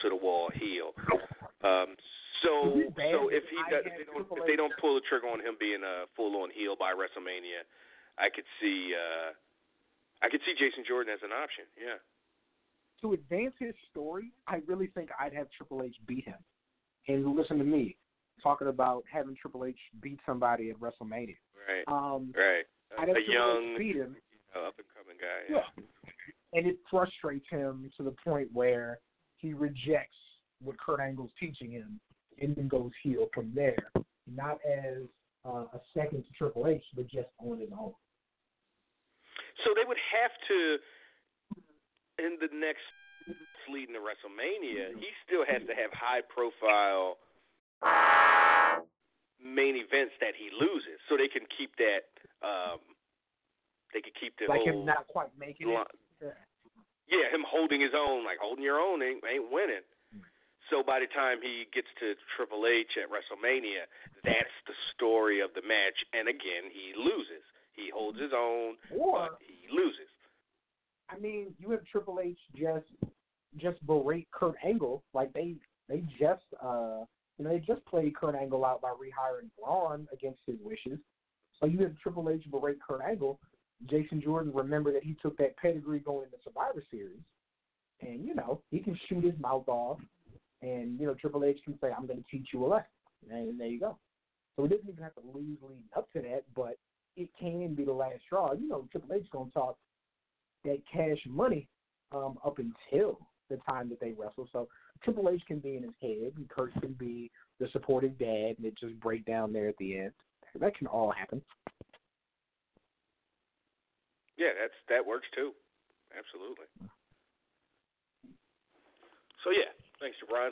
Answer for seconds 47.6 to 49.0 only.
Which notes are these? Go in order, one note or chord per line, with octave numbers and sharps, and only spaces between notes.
A#1 E2 G#2 E3 C#4 A4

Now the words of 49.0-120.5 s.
main events that he loses, so they can keep that. um They could keep the like whole him not quite making it. Yeah. yeah, him holding his own, like holding your own ain't ain't winning. So by the time he gets to Triple H at WrestleMania, that's the story of the match, and again he loses. He holds his own, Or but he loses. I mean, you have Triple H just just berate Kurt Angle like they they just uh you know they just played Kurt Angle out by rehiring Braun against his wishes. So you have Triple H berate Kurt Angle. Jason Jordan remember that he took that pedigree going into Survivor Series, and you know he can shoot his mouth off, and you know Triple H can say I'm going to teach you a lesson, and there you go. So he doesn't even have to lose leading up to that, but it can be the last straw. You know Triple H is going to talk that cash money um, up until the time that they wrestle. So Triple H can be in his head, and Kurt can be the supportive dad, and it just break down there at the end. That can all happen. Yeah, that's that works too. Absolutely. So yeah, thanks to Brian